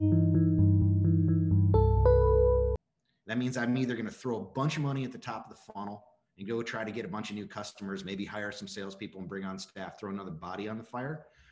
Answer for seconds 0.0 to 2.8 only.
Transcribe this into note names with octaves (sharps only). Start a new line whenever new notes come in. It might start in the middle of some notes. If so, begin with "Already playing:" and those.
Already playing: G2 D#4
E3
E3
G2
G2
E3
E3
G2
C2 A4
C2
B4